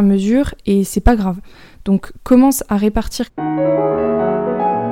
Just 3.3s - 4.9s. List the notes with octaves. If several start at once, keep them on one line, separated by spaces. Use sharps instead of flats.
D#3 F#5
C#5
E4
G#4
D#2
E5
F#3 F#5
B3
G#5
A#2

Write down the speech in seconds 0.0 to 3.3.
à mesure et c'est pas grave. Donc commence à répartir